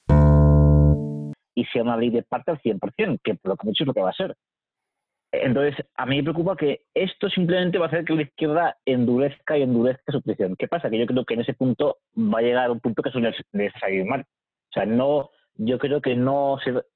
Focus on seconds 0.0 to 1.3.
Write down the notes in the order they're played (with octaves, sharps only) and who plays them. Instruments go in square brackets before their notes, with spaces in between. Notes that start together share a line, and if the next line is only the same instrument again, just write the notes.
[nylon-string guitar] D2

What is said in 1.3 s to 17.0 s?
y sea una ley de parte al 100%, que por lo que mucho es lo que va a ser. Entonces, a mí me preocupa que esto simplemente va a hacer que la izquierda endurezca y endurezca su posición. ¿Qué pasa? Que yo creo que en ese punto va a llegar un punto que suele salir mal. O sea, no, yo creo que no se